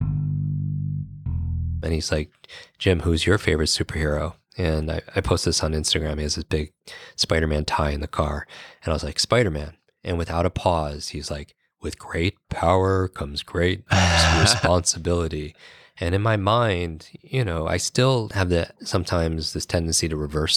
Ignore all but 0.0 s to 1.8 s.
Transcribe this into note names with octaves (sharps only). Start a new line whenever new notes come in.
G1
E1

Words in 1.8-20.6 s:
And he's like, Jim, who's your favorite superhero? And I, I posted this on Instagram. He has this big Spider Man tie in the car. And I was like, Spider Man. And without a pause, he's like, with great power comes great responsibility. And in my mind, you know, I still have the sometimes this tendency to reverse